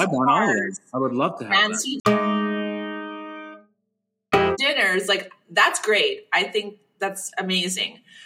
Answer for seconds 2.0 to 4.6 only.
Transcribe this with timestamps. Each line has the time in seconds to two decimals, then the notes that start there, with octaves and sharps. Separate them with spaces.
2.06 G#3 D#4 D6
4.33 F2 G#3 E4 G4 D#5